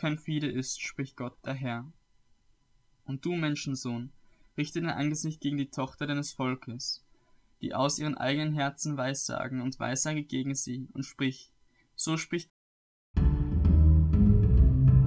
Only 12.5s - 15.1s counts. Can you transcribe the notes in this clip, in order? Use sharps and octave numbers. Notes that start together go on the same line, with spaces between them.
D3
E2
D#2
G#2
E1
B1
C3
D3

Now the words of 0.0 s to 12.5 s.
kein Friede ist, spricht Gott der Herr. Und du, Menschensohn, richte dein Angesicht gegen die Tochter deines Volkes, die aus ihren eigenen Herzen weissagen und weissage gegen sie, und sprich, so spricht